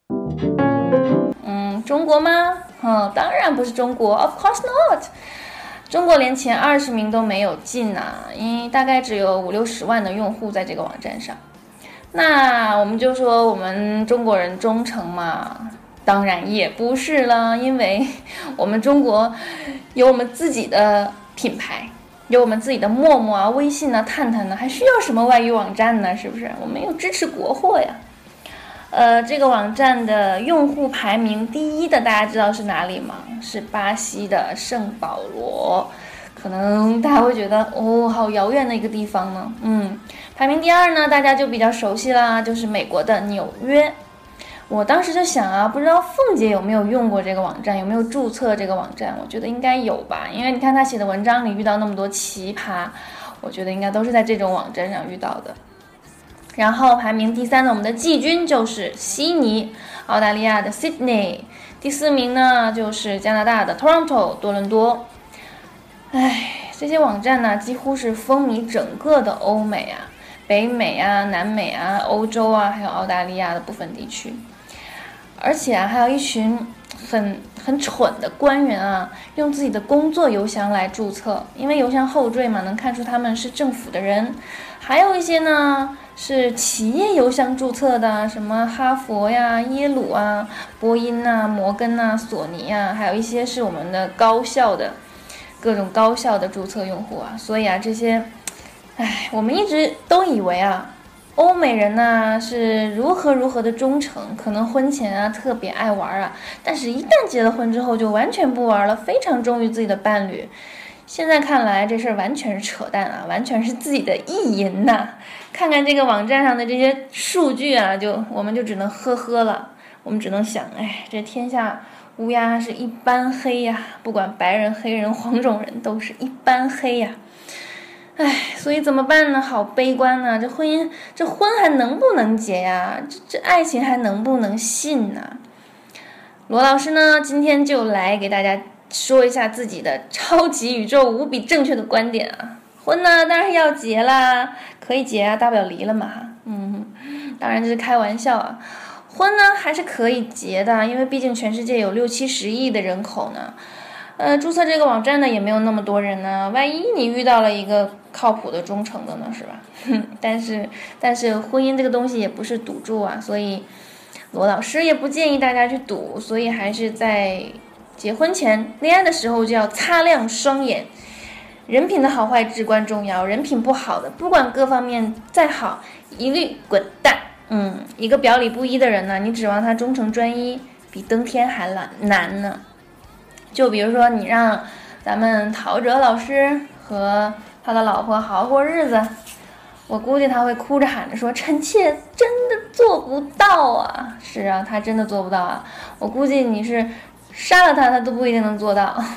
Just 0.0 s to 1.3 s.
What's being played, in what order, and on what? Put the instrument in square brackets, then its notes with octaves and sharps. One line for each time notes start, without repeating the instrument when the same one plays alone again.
[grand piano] G3 B3 E4
D#2
D3 F#3 A3 D4
[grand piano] A#2 [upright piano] C#4
[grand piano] F3 A#3
[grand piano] C#3 [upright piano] C4
[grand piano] E3 G3 B3 D4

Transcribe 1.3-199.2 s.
嗯，中国吗？嗯，当然不是中国，Of course not。中国连前二十名都没有进呐，因为大概只有五六十万的用户在这个网站上。那我们就说我们中国人忠诚嘛？当然也不是了，因为我们中国有我们自己的品牌，有我们自己的陌陌啊、微信啊、探探呢，还需要什么外语网站呢？是不是？我们又支持国货呀。呃，这个网站的用户排名第一的，大家知道是哪里吗？是巴西的圣保罗。可能大家会觉得哦，好遥远的一个地方呢。嗯，排名第二呢，大家就比较熟悉啦，就是美国的纽约。我当时就想啊，不知道凤姐有没有用过这个网站，有没有注册这个网站？我觉得应该有吧，因为你看她写的文章里遇到那么多奇葩，我觉得应该都是在这种网站上遇到的。然后排名第三的我们的季军就是悉尼，澳大利亚的 Sydney。第四名呢就是加拿大的 Toronto 多伦多。唉，这些网站呢，几乎是风靡整个的欧美啊、北美啊、南美啊、欧洲啊，还有澳大利亚的部分地区。而且啊，还有一群很很蠢的官员啊，用自己的工作邮箱来注册，因为邮箱后缀嘛，能看出他们是政府的人。还有一些呢，是企业邮箱注册的，什么哈佛呀、耶鲁啊、波音呐、摩根呐、索尼呀，还有一些是我们的高校的。各种高校的注册用户啊，所以啊，这些，唉，我们一直都以为啊，欧美人呢是如何如何的忠诚，可能婚前啊特别爱玩啊，但是一旦结了婚之后就完全不玩了，非常忠于自己的伴侣。现在看来这事儿完全是扯淡啊，完全是自己的意淫呐。看看这个网站上的这些数据啊，就我们就只能呵呵了，我们只能想，哎，这天下。乌鸦是一般黑呀，不管白人、黑人、黄种人都是一般黑呀。唉，所以怎么办呢？好悲观呢！这婚姻，这婚还能不能结呀？这这爱情还能不能信呢？罗老师呢，今天就来给大家说一下自己的超级宇宙无比正确的观点啊。婚呢，当然要结啦，可以结啊，大不了离了嘛。嗯，当然这是开玩笑啊。婚呢还是可以结的，因为毕竟全世界有六七十亿的人口呢。呃，注册这个网站呢也没有那么多人呢。万一你遇到了一个靠谱的、忠诚的呢，是吧？但是，但是婚姻这个东西也不是赌注啊，所以罗老师也不建议大家去赌。所以还是在结婚前、恋爱的时候就要擦亮双眼，人品的好坏至关重要。人品不好的，不管各方面再好，一律滚蛋。嗯，一个表里不一的人呢，你指望他忠诚专一，比登天还难难呢。就比如说，你让咱们陶喆老师和他的老婆好好过日子，我估计他会哭着喊着说：“臣妾真的做不到啊！”是啊，他真的做不到啊。我估计你是杀了他，他都不一定能做到。